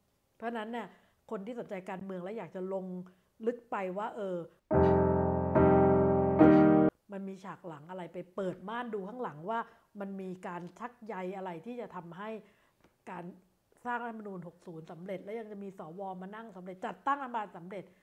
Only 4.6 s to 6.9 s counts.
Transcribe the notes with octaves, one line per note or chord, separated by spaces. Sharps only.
F2 C3 G3 D#4
F2 C3 G3 D#4
D#3 G3 A#3 D#4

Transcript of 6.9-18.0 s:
มันมีฉากหลังอะไรไปเปิดม่านดูข้างหลังว่ามันมีการชักใยอะไรที่จะทำให้การ สร้างรัฐธรรมนูญ 60สำเร็จ แล้วยังจะมีสวมานั่งสำเร็จ จัดตั้งรัฐบาลสำเร็จ